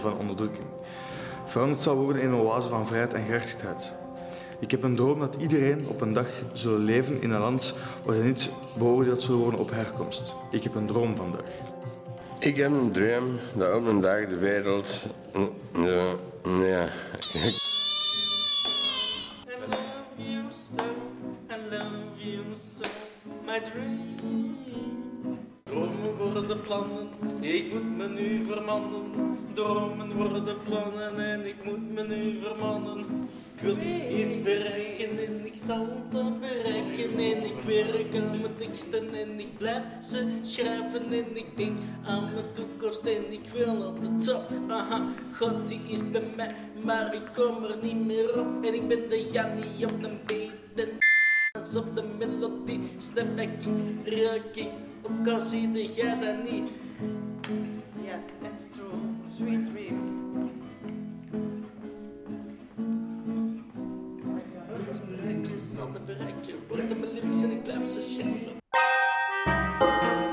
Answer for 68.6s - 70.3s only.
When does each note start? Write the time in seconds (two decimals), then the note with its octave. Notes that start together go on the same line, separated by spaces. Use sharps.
68.74 C5 F#5 G5 A#5 D#6 A#6 E7
69.31 G4
69.46 C#2 F#3 D#4 E4
69.81 A#1 E4 C5 G#5
70.02 F3 A#3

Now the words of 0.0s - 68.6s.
van onderdrukking. Veranderd zal worden in een oase van vrijheid en gerechtigheid. Ik heb een droom dat iedereen op een dag zullen leven in een land waar ze niet beoordeeld zullen worden op herkomst. Ik heb een droom vandaag. Ik heb een droom dat op een dag de wereld. Ja, ja. I love you so, I love you so, my dream. Dromen worden plannen, ik moet me nu vermannen. Dromen worden plannen en ik moet me nu vermannen. Ik wil iets bereiken en ik zal dat bereiken. En ik werk aan mijn teksten en ik blijf ze schrijven. En ik denk aan mijn toekomst en ik wil op de top. Aha, God die is bij mij, maar ik kom er niet meer op. En ik ben de Jannie op de beat en als op de melodie. Snap ik, raak ik, ook al zie jij dat niet. Yes, it's true. Sweet dreams. Alles bereik je, zal het bereiken. Word aan mijn lyrics en ik blijf ze schrijven.